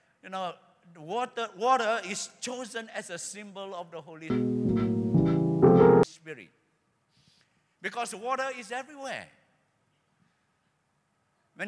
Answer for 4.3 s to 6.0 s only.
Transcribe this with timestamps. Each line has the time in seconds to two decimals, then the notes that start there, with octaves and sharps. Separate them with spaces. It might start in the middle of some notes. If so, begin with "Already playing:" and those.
Already playing: B2 G#3 B3
4.65 A2 F#3 A#3
5.14 C#3 E3 G3
5.62 C3 F3 G#3 B3 G4 A4
5.79 G#4 A#4